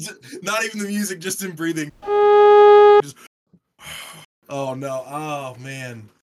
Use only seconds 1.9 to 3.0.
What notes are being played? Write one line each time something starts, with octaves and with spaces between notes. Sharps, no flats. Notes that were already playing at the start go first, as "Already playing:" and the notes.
G#4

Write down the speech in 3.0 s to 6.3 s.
Just oh no, oh man.